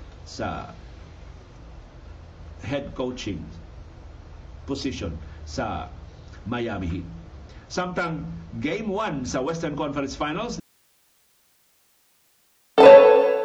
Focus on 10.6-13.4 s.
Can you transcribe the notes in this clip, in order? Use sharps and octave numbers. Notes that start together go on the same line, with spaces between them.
A4 B4 C#5 A5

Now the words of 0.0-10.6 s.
sa head coaching position sa Miami Heat. Samtang Game 1 sa Western Conference Finals,